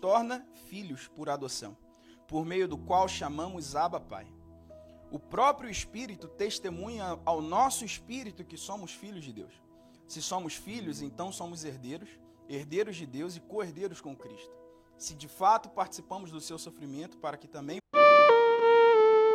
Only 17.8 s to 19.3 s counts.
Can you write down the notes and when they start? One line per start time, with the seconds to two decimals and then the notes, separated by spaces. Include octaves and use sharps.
17.96 D5
18.29 A#4
18.62 A#4
18.95 A4